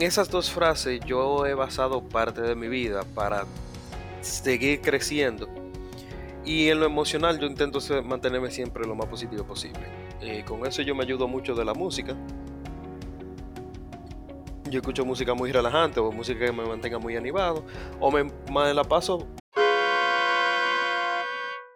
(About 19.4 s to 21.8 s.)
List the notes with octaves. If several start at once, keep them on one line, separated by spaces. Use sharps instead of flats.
F4 G#4 B4 C#5 F5 C6 G6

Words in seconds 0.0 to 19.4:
esas dos frases yo he basado parte de mi vida para seguir creciendo. Y en lo emocional yo intento mantenerme siempre lo más positivo posible. Y con eso yo me ayudo mucho de la música yo escucho música muy relajante o música que me mantenga muy animado o me, la paso